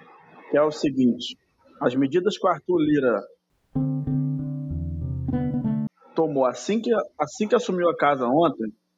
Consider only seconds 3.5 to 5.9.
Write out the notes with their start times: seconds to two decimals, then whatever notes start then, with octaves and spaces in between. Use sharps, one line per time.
3.75 D3 C4
4.07 D3 C4
4.39 D3
4.70 E2
5.01 C3
5.28 C4
5.33 D3 B3
5.54 B3
5.64 D3 A3